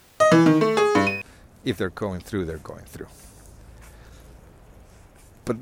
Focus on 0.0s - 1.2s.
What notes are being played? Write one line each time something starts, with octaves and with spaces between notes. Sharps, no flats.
D#5
E3
D#3
A3
G#4
G2
D#7